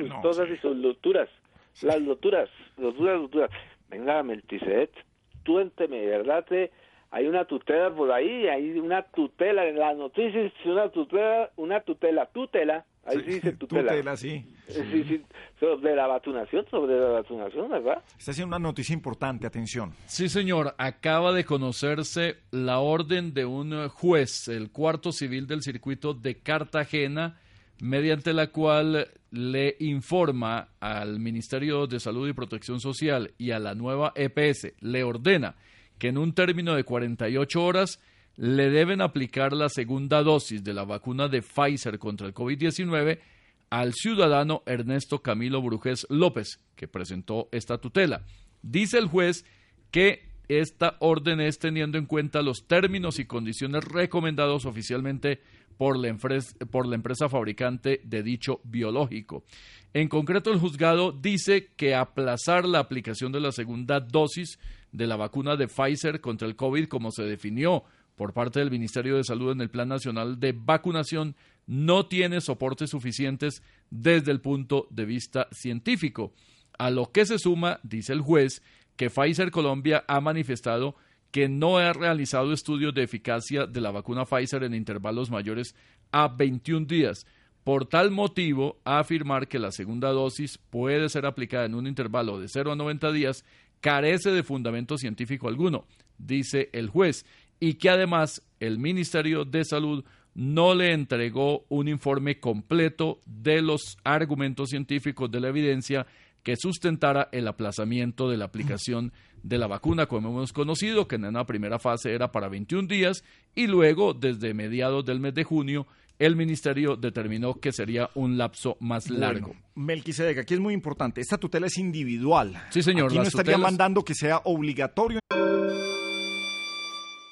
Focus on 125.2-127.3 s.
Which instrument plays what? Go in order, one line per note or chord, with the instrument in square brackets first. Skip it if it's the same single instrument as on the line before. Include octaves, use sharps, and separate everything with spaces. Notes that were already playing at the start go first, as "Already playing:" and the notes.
[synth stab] G3 [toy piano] E4 C#5 C6
[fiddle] D6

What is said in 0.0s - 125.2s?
sus cosas y sus loturas. Las loturas, loturas, loturas. Venga, Melchizedek, tú enteme, ¿verdad? Te- hay una tutela por ahí, hay una tutela en las noticias, una tutela, una tutela, tutela, ahí sí dice tutela. Tutela, sí. Sí, sí, sobre la vacunación, sobre la vacunación, ¿verdad? Está haciendo una noticia importante, atención. Sí, señor. Acaba de conocerse la orden de un eh, juez, el cuarto civil del circuito de Cartagena, mediante la cual le informa al Ministerio de Salud y Protección Social y a la nueva EPS, le ordena que en un término de 48 horas le deben aplicar la segunda dosis de la vacuna de Pfizer contra el COVID-19 al ciudadano Ernesto Camilo Brujés López, que presentó esta tutela. Dice el juez que esta orden es teniendo en cuenta los términos y condiciones recomendados oficialmente por la, empresa, por la empresa fabricante de dicho biológico. En concreto, el juzgado dice que aplazar la aplicación de la segunda dosis de la vacuna de Pfizer contra el COVID, como se definió por parte del Ministerio de Salud en el Plan Nacional de Vacunación, no tiene soportes suficientes desde el punto de vista científico. A lo que se suma, dice el juez, que Pfizer Colombia ha manifestado que no ha realizado estudios de eficacia de la vacuna Pfizer en intervalos mayores a 21 días. Por tal motivo, afirmar que la segunda dosis puede ser aplicada en un intervalo de 0 a 90 días carece de fundamento científico alguno, dice el juez, y que además el Ministerio de Salud no le entregó un informe completo de los argumentos científicos de la evidencia que sustentara el aplazamiento de la aplicación de la vacuna, como hemos conocido, que en una primera fase era para 21 días y luego, desde mediados del mes de junio, el ministerio determinó que sería un lapso más largo. Bueno, Melquisedec, aquí es muy importante. Esta tutela es individual. Sí, señor, Aquí no estaría tutelas- mandando que sea obligatorio